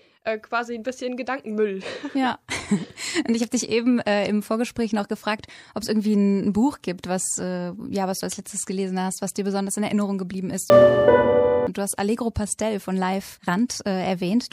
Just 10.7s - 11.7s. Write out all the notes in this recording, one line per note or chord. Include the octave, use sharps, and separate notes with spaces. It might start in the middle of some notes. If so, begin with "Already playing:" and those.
Already playing: B2 G#3 D5
B4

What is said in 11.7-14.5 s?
Und du hast Allegro Pastel von Live Rand äh, erwähnt.